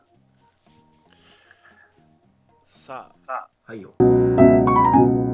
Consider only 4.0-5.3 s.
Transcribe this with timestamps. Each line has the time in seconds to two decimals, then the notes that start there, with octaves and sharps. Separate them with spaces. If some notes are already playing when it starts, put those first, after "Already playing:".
Already playing: C#2 B2 F#3
4.37 C#2 B2 F#3 E5
4.67 C#6
4.76 B5
4.85 A#5
4.93 C#2 B2 F#3 G#5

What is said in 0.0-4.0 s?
さあはいよ。